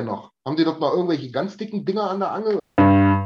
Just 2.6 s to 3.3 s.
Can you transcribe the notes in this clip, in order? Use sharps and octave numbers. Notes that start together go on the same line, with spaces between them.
G2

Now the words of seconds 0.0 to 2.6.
noch? Haben die dort noch irgendwelche ganz dicken Dinger an der Angel